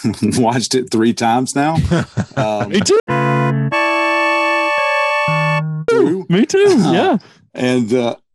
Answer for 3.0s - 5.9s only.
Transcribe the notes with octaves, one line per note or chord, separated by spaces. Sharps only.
C#3 A3 F4 B4
E4 D5 A5 C#6
C#5
D#3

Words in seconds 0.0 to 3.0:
watched it three times now. Um, Me too.